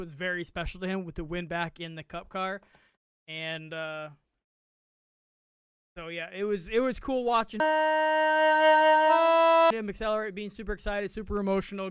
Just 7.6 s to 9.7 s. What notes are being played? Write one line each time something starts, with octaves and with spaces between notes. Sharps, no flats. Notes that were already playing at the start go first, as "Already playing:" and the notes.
Already playing: D#4
E4